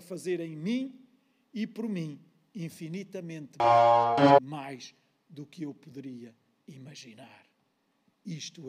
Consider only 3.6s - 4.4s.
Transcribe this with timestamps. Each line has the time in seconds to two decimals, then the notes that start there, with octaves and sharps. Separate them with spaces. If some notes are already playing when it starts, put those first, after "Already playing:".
Already playing: A#2
4.17 C#3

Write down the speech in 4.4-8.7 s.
mais do que eu poderia imaginar. Isto